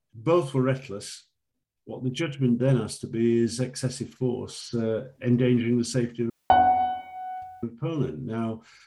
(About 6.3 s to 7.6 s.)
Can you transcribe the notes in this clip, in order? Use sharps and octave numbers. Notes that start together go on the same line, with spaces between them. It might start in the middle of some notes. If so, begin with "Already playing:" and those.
F#5